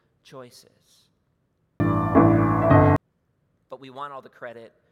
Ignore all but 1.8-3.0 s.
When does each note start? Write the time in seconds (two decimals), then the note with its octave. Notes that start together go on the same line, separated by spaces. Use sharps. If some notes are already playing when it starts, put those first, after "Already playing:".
Already playing: A1 G2 E3 D5
2.15 A1 G2 E3
2.62 E5
2.70 G1 F2 D3 D#5